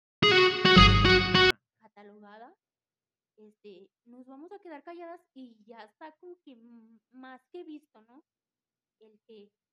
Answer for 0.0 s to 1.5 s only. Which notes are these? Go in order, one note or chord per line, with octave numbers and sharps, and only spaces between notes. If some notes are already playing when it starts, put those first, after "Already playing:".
G#4
F#4
F#4
G#1 G#2 F#3 G#4
F#4
F#4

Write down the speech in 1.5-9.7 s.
catalogada, este, nos vamos a quedar calladas y ya está como que más que visto, ¿no? El que